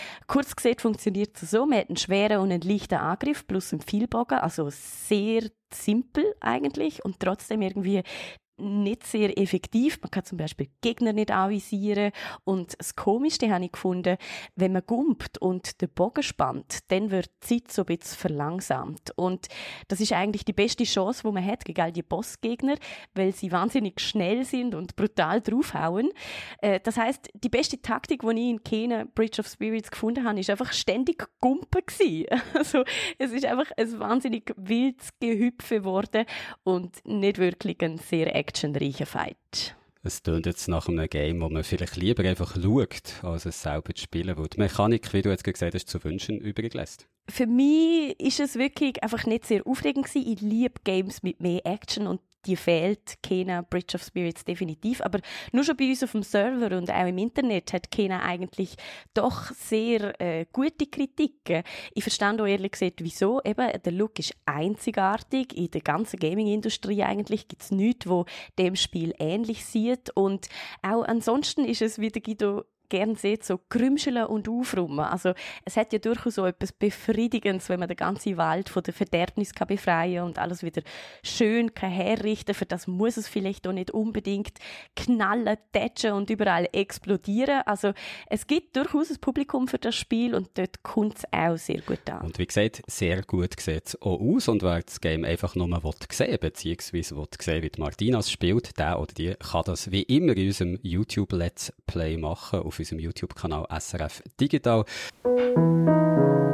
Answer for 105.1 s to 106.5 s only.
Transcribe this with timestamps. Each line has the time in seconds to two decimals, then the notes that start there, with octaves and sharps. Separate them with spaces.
105.25 B3
105.56 E3
105.87 D#4
106.16 C#3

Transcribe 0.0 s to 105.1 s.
Kurz gesagt funktioniert es so, man hat einen schweren und einen leichten Angriff plus einen Vielbogen, also sehr simpel eigentlich und trotzdem irgendwie nicht sehr effektiv. Man kann zum Beispiel Gegner nicht anvisieren. Und das Komischste habe ich gefunden, wenn man gumpt und den Bogen spannt, dann wird die Zeit so ein bisschen verlangsamt. Und das ist eigentlich die beste Chance, die man hat gegen all die Bossgegner, weil sie wahnsinnig schnell sind und brutal draufhauen. Äh, das heißt, die beste Taktik, die ich in Kena Bridge of Spirits gefunden habe, ist einfach ständig Gumpen gewesen. Also, es ist einfach ein wahnsinnig wildes Gehüpfe geworden und nicht wirklich ein sehr actionreicher Fight. Es tönt jetzt nach einem Game, wo man vielleicht lieber einfach schaut, als es selber zu spielen, weil die Mechanik, wie du jetzt gesagt hast, zu wünschen übrig lässt. Für mich ist es wirklich einfach nicht sehr aufregend gewesen. Ich liebe Games mit mehr Action und die fehlt Kena Bridge of Spirits definitiv. Aber nur schon bei uns auf dem Server und auch im Internet hat Kena eigentlich doch sehr äh, gute Kritiken. Ich verstehe auch ehrlich gesagt, wieso. Eben, der Look ist einzigartig. In der ganzen Gaming-Industrie eigentlich gibt's nichts, wo dem Spiel ähnlich sieht. Und auch ansonsten ist es, wie der Guido gern sieht, so krümscheln und aufräumen. Also es hat ja durchaus so etwas Befriedigendes, wenn man den ganzen Wald von der Verderbnis kann befreien und alles wieder schön kann herrichten. Für das muss es vielleicht auch nicht unbedingt knallen, tätschen und überall explodieren. Also es gibt durchaus ein Publikum für das Spiel und dort kommt es auch sehr gut an. Und wie gesagt, sehr gut sieht es auch aus und wer das Game einfach nur sehen beziehungsweise will sehen, wie Martinas spielt, der oder die kann das wie immer in unserem YouTube Let's Play machen auf unserem YouTube-Kanal SRF Digital.